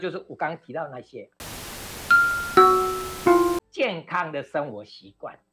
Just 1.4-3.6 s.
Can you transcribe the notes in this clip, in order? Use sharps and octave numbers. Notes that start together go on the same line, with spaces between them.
F6
F#4 E6
E4 F4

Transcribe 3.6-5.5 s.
健康的生活习惯